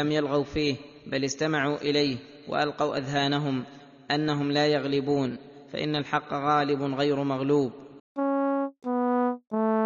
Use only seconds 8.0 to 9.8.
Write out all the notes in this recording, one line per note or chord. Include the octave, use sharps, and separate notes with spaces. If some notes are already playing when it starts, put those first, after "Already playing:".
C#4
B3
A3